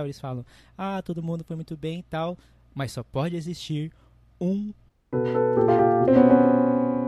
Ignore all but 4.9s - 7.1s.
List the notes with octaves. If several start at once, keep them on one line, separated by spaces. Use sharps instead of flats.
B2 A4 B4
A4 B4
A#2 G4 A4
F4 G4
F4 G4
B2
C4
B3 C#4
B3 C#4